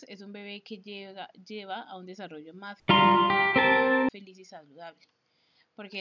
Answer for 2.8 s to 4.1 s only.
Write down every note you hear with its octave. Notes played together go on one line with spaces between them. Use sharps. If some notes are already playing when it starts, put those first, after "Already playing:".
G3 F4 A#5 C6
G4
C4 A#4 A5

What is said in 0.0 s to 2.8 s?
es un bebé que lleva a un desarrollo más